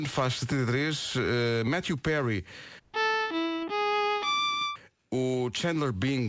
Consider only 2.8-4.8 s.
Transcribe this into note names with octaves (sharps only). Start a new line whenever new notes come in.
A4
E4
G#4
D6